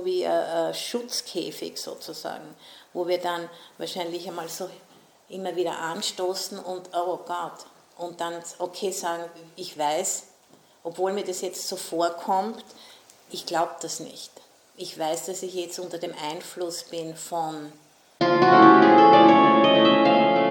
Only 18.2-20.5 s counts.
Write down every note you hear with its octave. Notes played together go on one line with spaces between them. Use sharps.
F3 F4
F#4
A3 C#4 E4
G4
F3 G#4
A4
A3 C#4 E4 D5
C#5
F3
D#5
A3 C#4 E4
E5
F3 F5
A3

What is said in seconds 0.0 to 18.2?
wie ein, ein Schutzkäfig sozusagen, wo wir dann wahrscheinlich einmal so immer wieder anstoßen und oh Gott, und dann okay sagen, ich weiß, obwohl mir das jetzt so vorkommt, ich glaube das nicht. Ich weiß, dass ich jetzt unter dem Einfluss bin von,